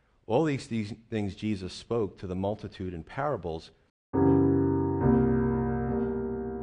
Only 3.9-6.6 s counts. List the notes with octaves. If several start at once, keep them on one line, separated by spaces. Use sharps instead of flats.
F#2 C#3 E3 G3 B3
C2 A#2 G3 A#3
B2 G3 A#3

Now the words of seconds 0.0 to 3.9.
All these, these things Jesus spoke to the multitude in parables,